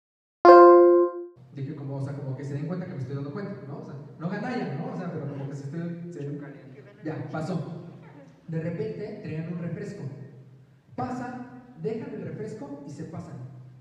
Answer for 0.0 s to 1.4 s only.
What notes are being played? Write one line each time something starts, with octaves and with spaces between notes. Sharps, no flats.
F4 C5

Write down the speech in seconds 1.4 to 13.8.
Dije, como, o sea, como que se den cuenta que me estoy dando cuenta, ¿no? O sea, no gandalla, ¿no? O sea, pero como que se estoy. Se, ya, pasó. De repente traían un refresco. Pasan, dejan el refresco y se pasan.